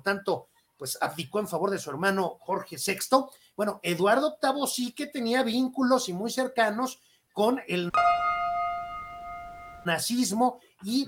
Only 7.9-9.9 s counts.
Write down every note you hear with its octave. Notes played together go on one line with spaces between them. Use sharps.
F5 D#6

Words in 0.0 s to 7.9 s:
tanto pues abdicó en favor de su hermano Jorge VI. Bueno, Eduardo VIII sí que tenía vínculos y muy cercanos con el